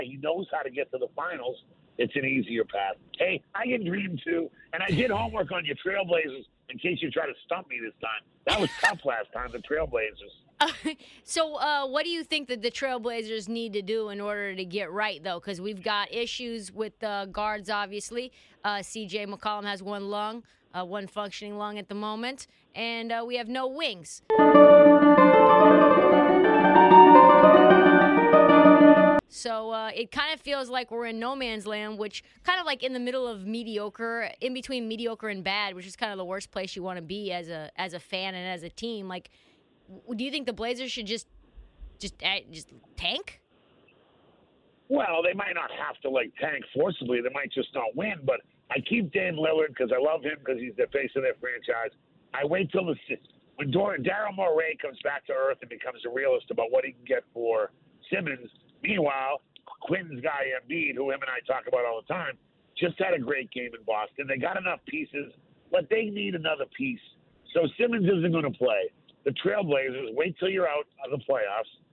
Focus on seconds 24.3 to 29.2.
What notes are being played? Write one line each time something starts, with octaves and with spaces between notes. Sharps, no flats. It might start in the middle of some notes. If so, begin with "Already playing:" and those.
Already playing: A4
D4 D#5
D4 D5
D4
D4
D4
D4 C5
A4
A4 D5
D#5
D4
C5
D4 D5
C5
F#4 D5
D4 F#5
F#4
A4 G5
A5
D4 G5
F#4 A#5
F#4 A#5
D4
C5
D4
D5
D4
D#5
F#4 F#5
F#4 G5
D4
G4
A#4
D4 D#5
D4 D5
D4 D#5
D4
D4 D#5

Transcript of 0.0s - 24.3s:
He knows how to get to the finals. It's an easier path. Hey, I can dream too, and I did homework on your Trailblazers in case you try to stump me this time. That was tough last time. The Trailblazers. So, uh, what do you think that the Trailblazers need to do in order to get right, though? Because we've got issues with uh, guards, obviously. Uh, C.J. McCollum has one lung, uh, one functioning lung at the moment, and uh, we have no wings.